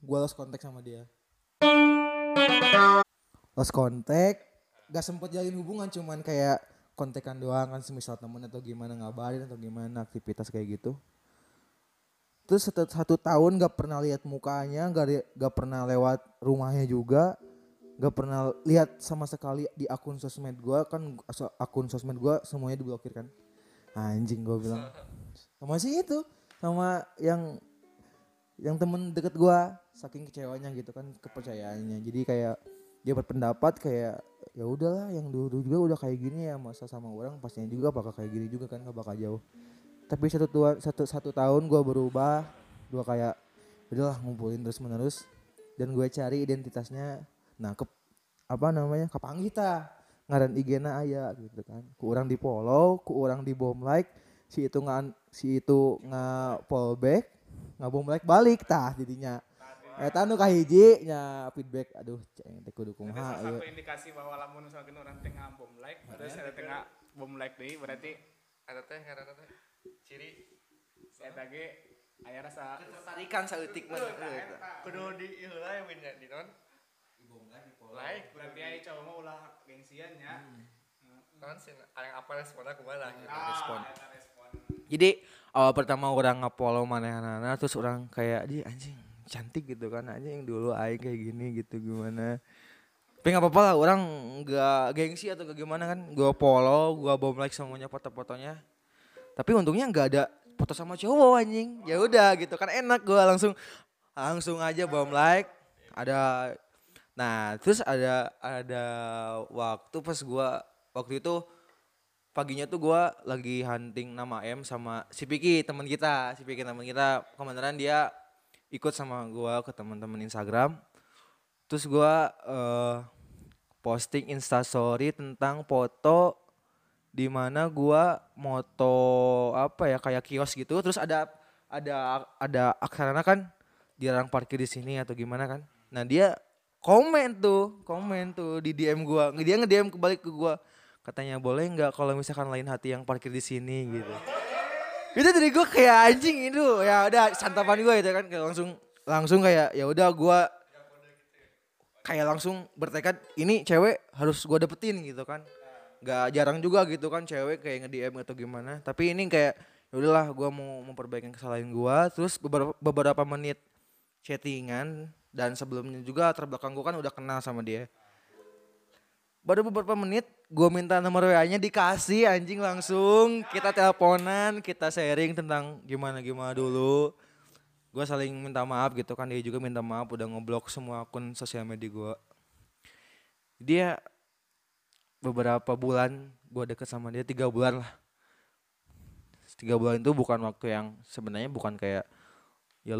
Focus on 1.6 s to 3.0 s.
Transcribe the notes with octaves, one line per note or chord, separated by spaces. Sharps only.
D4
C#4
B3
B3
G3